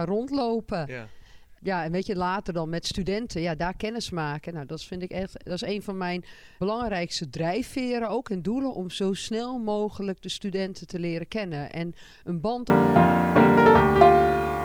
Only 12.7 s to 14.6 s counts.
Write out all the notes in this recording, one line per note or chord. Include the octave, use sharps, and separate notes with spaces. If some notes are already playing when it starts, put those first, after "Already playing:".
Already playing: F2 D3 G3 A#3
F2 F4
D3 G3 A#3
A#4
A4
D2 G4
G4
F4